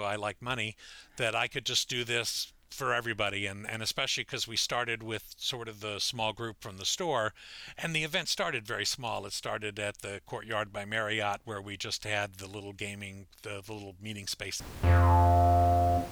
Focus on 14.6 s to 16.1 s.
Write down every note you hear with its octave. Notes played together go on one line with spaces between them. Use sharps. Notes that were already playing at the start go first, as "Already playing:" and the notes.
F2